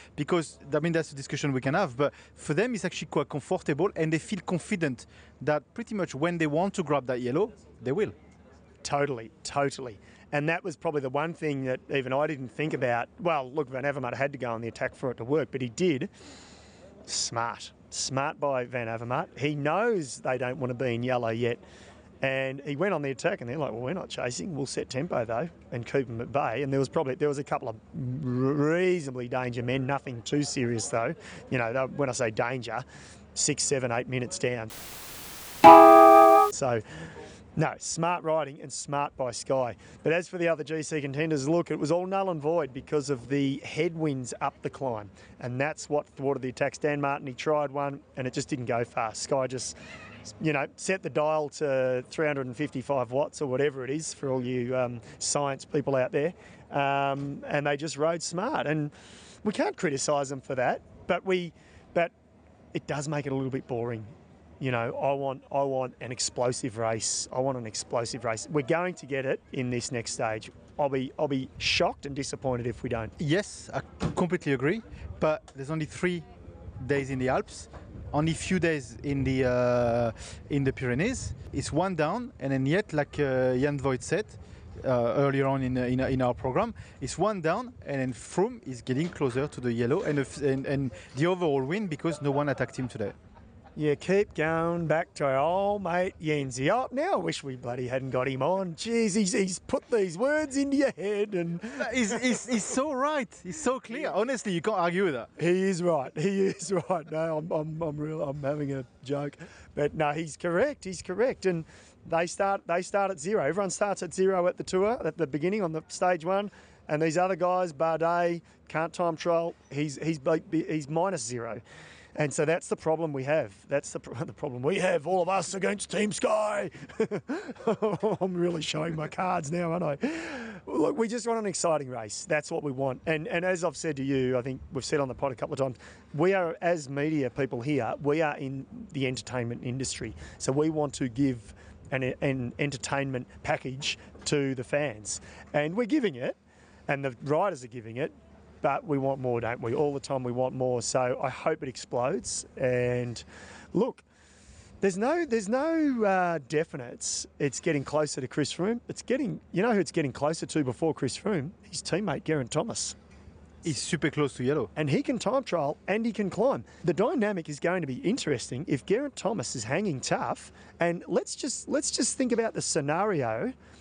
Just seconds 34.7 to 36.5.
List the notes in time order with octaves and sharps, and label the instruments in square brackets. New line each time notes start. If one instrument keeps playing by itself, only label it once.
[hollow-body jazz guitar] E4 [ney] G#4 [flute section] G5 D6 [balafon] G#5 B5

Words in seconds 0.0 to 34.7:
because I mean that's a discussion we can have. But for them, it's actually quite comfortable, and they feel confident that pretty much when they want to grab that yellow, they will. Totally, totally. And that was probably the one thing that even I didn't think about. Well, look, Van Avermaet had to go on the attack for it to work, but he did. Smart. Smart by Van Avermaet. He knows they don't want to be in yellow yet. And he went on the attack, and they're like, "Well, we're not chasing. We'll set tempo though, and keep them at bay." And there was probably there was a couple of reasonably danger men, nothing too serious though. You know, when I say danger, six, seven, eight minutes down.